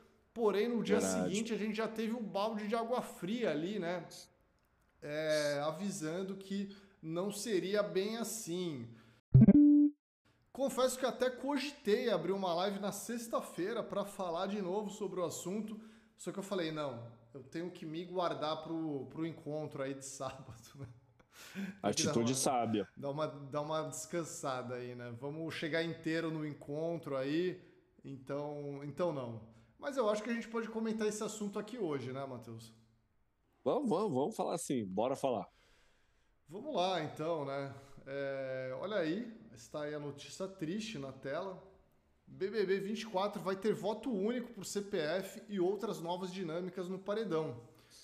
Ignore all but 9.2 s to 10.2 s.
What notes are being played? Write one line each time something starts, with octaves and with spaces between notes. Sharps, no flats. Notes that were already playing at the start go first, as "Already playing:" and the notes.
C3
A3
G3
D4